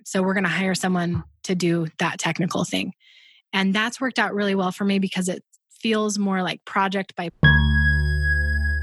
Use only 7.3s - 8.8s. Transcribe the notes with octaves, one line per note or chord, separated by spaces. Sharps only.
D2 G#6